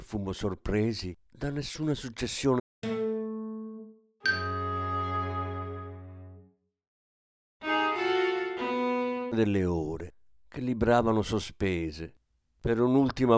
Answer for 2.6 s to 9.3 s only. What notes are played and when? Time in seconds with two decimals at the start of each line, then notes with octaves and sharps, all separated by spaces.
2.83 A3
4.26 F#2 G#4 G6
7.62 D#4 G4 G#4
7.93 F4 F#4 A4
8.57 B3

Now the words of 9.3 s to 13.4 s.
delle ore, che libravano sospese, per un'ultima